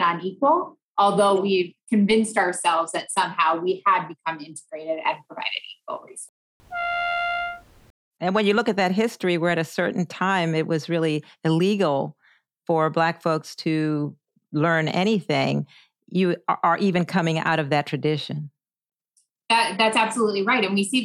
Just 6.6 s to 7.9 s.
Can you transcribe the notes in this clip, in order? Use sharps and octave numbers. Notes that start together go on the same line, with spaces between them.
F5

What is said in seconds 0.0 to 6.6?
unequal, although we've convinced ourselves that somehow we had become integrated and provided equal resources.